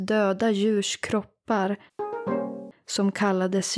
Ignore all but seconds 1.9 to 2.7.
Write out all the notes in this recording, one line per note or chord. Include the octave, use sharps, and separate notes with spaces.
G#4
A#4
G3 A#3 C#4 C5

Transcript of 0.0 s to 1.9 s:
döda djurs kroppar